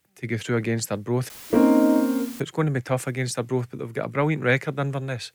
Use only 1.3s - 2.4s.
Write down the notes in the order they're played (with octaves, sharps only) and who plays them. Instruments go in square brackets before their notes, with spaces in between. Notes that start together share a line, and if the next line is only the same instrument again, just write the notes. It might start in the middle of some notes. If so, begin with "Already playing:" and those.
[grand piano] A#3 C4 C#4 [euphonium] D#4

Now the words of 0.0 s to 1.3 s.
to go through against Arbroath.